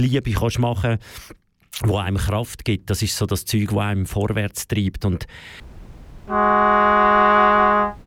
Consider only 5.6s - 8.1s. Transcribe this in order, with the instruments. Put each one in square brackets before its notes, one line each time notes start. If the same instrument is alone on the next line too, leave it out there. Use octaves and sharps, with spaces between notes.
[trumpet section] G#3 F#4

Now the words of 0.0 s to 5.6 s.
Liebe kannst machen wo einem Kraft gibt. Das ist so das Zeug, das einem vorwärts treibt. Und